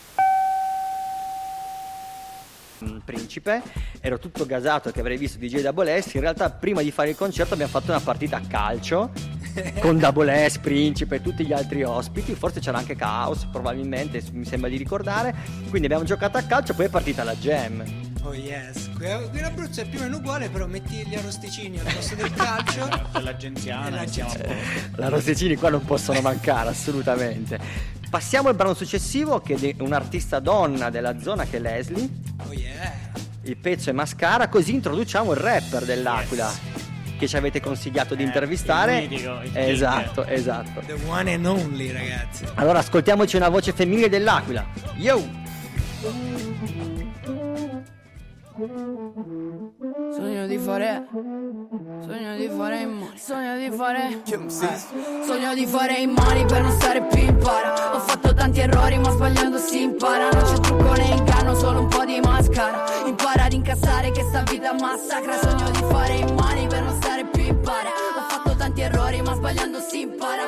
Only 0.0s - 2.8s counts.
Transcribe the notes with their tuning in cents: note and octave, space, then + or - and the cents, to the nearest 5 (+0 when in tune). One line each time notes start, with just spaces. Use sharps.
G5 -40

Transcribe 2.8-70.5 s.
mm, Principe, ero tutto gasato che avrei visto DJ da Boles, in realtà prima di fare il concerto abbiamo fatto una partita a calcio con Double S, Principe e tutti gli altri ospiti, forse c'era anche Chaos probabilmente, mi sembra di ricordare, quindi abbiamo giocato a calcio poi è partita la jam. Oh yes, qui qui in Abruzzo è più o meno uguale, però metti gli arrosticini al posto del calcio. L'aggenziana, siamo a l'agenzia- posto. La Rosticini qua non possono mancare assolutamente. Passiamo al brano successivo che è di un'artista donna della zona che è Leslie. Oh yeah. Il pezzo è Mascara, così introduciamo il rapper dell'Aquila che ci avete consigliato di Eh, intervistare. il mitico, il esatto, esatto. The one and only, ragazzi. Allora ascoltiamoci una voce femminile dell'Aquila. Yo! Sogno di fare Sogno di fare i money Sogno di fare Sogno di fare i money per non stare più in para. Ho fatto tanti errori ma sbagliando si impara Non c'è trucco né inganno solo un po' di mascara Impara ad incassare che sta vita massacra. Sogno di fare i money per non stare più in para. Ho fatto tanti errori ma sbagliando si impara.